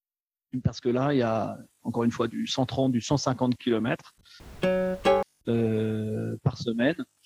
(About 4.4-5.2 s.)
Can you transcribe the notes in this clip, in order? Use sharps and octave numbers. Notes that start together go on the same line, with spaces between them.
F#3
G2 G4 A4 C#5 G5 G#5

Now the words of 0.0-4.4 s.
parce que là il y a encore une fois du 130, du 150 km